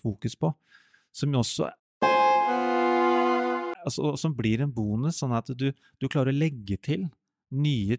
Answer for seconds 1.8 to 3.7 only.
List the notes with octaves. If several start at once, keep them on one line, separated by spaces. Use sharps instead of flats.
C5 G#5
B3 F4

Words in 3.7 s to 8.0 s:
altså, som blir en bonus, sånn at du, du klarer å legge til nye